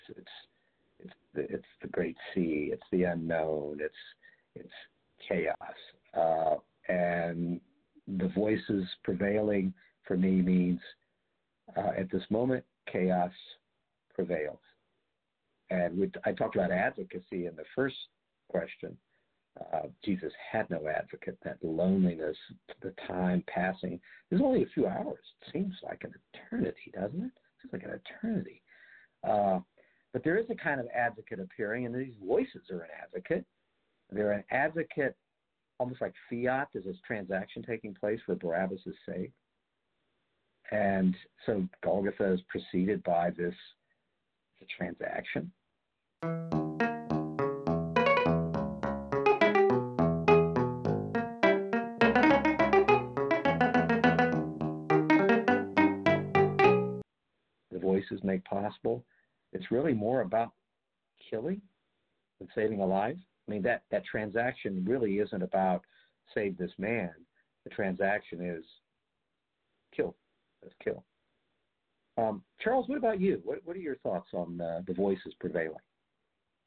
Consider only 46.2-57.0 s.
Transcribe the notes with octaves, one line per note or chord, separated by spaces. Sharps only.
E3
D#2
A#3
D#2
C#3
E2
A#3 B4
C#5
B4
E2
C#2
C#2
C#3
G#4
G#3 E4
G4
B2
E2
E2 G#4
B2
G#1
A#3
G3 E4
A#3
C#2 A#3
B3
D#4
C#2 C#4
D#4
C#2 E4
G4
B2 G#4
C#3
E4
E2 C#4
B3
E2 B3
A#3
E2 B3
B3
D#2
D#2
D#3 G4
D#4
G3
A#3
G2 B3
G2 D#4
G1 E4
G1 G4
G4
B1 G#4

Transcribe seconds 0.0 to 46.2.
It's it's the, it's the great sea. It's the unknown. It's it's chaos. Uh, and the voices prevailing for me means uh, at this moment chaos prevails. And we, I talked about advocacy in the first question. Uh, Jesus had no advocate. That loneliness, the time passing. There's only a few hours. It seems like an eternity, doesn't it? It seems like an eternity. Uh, but there is a kind of advocate appearing, and these voices are an advocate. They're an advocate, almost like fiat. There's this transaction taking place where Barabbas is saved. And so Golgotha is preceded by this transaction